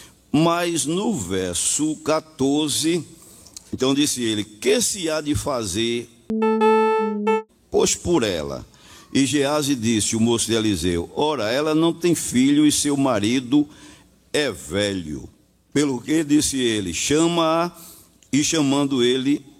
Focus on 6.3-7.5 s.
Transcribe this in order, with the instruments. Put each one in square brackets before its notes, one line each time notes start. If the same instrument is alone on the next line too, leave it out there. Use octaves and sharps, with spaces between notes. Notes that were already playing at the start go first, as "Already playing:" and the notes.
Already playing: [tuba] A3
[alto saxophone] A4
A4
[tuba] G#3
[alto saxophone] A4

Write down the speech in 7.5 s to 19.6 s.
pois por ela? E Gease disse, o moço de Eliseu: Ora, ela não tem filho e seu marido é velho. Pelo que disse ele: Chama-a, e chamando ele